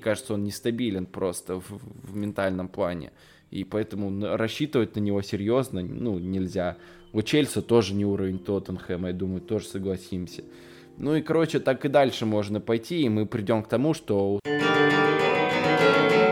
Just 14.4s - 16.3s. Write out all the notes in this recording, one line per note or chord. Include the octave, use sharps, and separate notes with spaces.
D3
G3 A#3 D#4
D3
G3 A#3 D#4
D#3
F#3 B3 D#4
D#3
F#3 B3 D#4
D#3
F#3 A3 C#4
D#3
F#3 A3 C#4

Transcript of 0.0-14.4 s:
кажется, он нестабилен просто в, в ментальном плане. И поэтому рассчитывать на него серьезно, ну, нельзя. У Чельса тоже не уровень Тоттенхэма, я думаю, тоже согласимся. Ну и, короче, так и дальше можно пойти, и мы придем к тому, что у